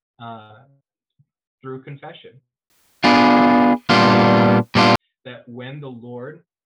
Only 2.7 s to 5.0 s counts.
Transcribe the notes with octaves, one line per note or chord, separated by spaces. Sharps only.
B3 D4 F4 G#4
A#2 G3 B3 D4 F4
A#2 G3 B3 D4 F4